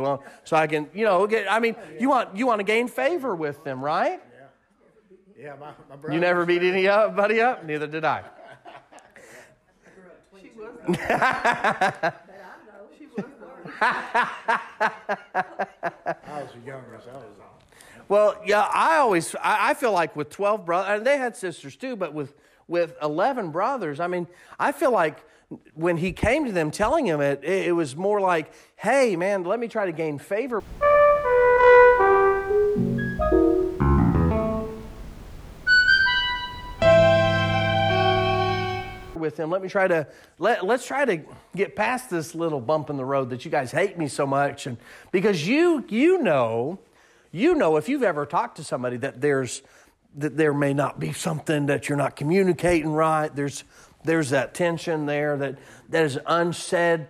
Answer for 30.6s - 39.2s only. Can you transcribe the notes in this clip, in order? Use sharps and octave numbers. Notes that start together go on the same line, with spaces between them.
D5
B4
B4
G4
G#4
C3 F#3 A#3
G#6
A#1 D#5 F5 D#6 G#6
E4 F#4 A#4
C#2
A#1
E2
A3
F#6
G6
B5
G#2 E3 C5 E5 G5
F#4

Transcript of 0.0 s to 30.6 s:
won't, so I can, you know, get. I mean, you want you want to gain favor with them, right? Yeah, my, my brother. You never beat anybody up. buddy, up. Neither did I. She was, But I know. she was the I was the youngest. I was on. Well, yeah, I always I, I feel like with twelve brothers, and they had sisters too, but with with eleven brothers, I mean, I feel like when he came to them telling him it, it, was more like, hey, man, let me try to gain favor